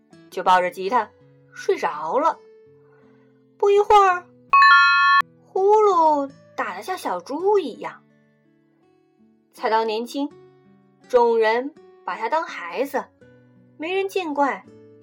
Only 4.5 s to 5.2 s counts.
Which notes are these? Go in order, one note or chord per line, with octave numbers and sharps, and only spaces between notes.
C#6
A6
F6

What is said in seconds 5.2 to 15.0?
呼噜打得像小猪一样。菜刀年轻，众人把他当孩子，没人见怪。